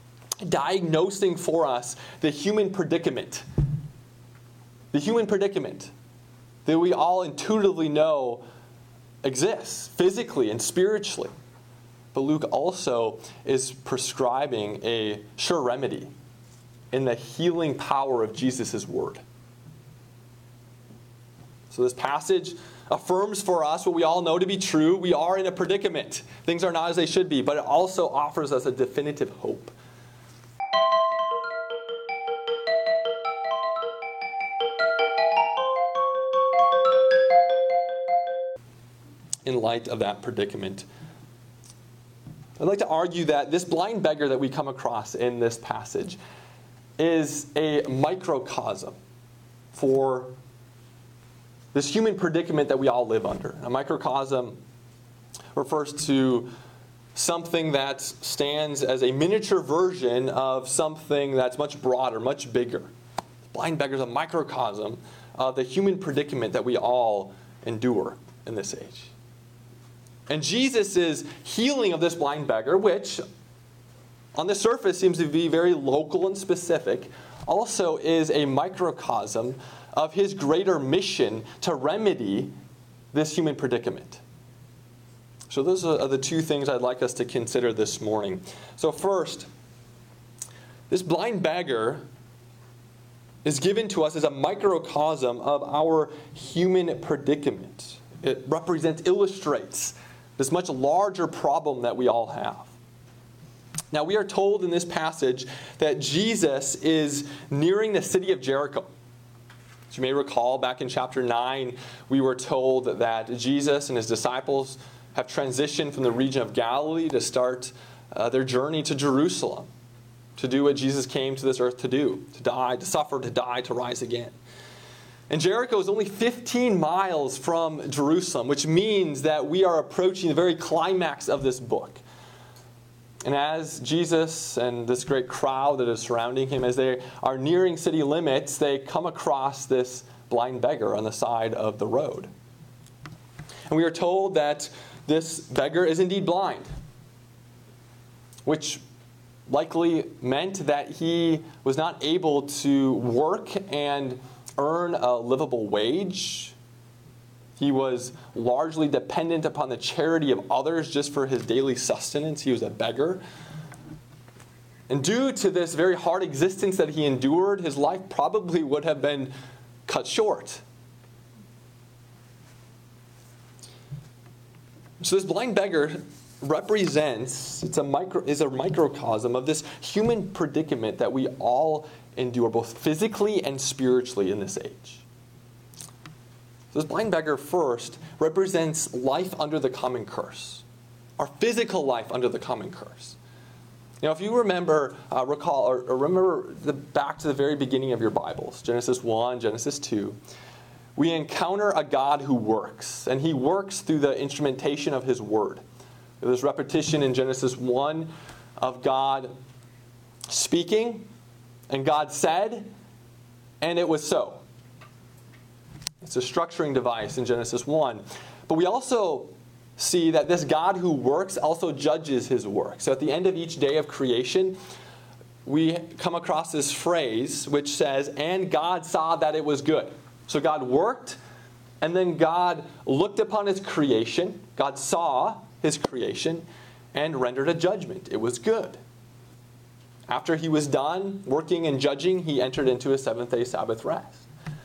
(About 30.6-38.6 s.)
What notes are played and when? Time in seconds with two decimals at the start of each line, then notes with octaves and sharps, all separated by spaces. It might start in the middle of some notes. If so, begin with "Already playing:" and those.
Already playing: G5
30.73 E5 C6
30.92 E5 C6
31.12 E5
31.19 C6
31.31 A#4
31.44 F6
31.51 E5
31.70 A#4
31.89 A#4
32.09 G5
32.28 A#4
32.48 A#4
32.67 E5
32.86 E5
33.05 A#4
33.25 G5 E6
33.44 E5
33.51 C6
33.63 E5
33.76 E6
33.82 A#4
34.02 G5
34.22 G5
34.41 G5
34.60 A#4
34.79 E5 F6
34.99 A#4 G5
35.18 E5 G#5
35.32 G#5
35.37 G5 A#5
35.57 C5 C6
35.76 F5
35.95 C5 C#6
36.15 C5
36.33 C5 C#6
36.53 F5
36.59 C#6
36.72 C5
36.85 E6
36.92 C5
37.11 C5 G#6
37.30 F5
37.50 C5
37.70 F5
37.89 C5
38.08 F5
38.27 C5